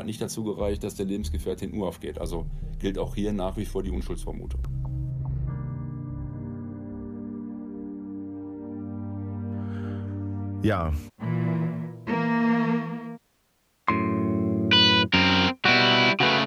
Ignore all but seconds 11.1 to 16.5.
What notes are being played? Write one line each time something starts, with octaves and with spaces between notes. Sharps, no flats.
A#2 E3
E3 A#3
F#2 A2 C6
B4
F#2 C4 A#4
B2 G3 E4 F#4
C#3 A3 F#4 B4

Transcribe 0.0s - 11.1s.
hat nicht dazu gereicht, dass der Lebensgefährte in Urhaft geht. Also gilt auch hier nach wie vor die Unschuldsvermutung. Ja,